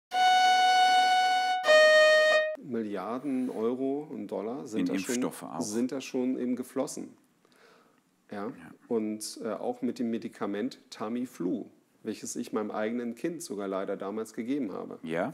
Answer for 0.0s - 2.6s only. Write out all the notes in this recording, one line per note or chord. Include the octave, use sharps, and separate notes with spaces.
F#5
D#5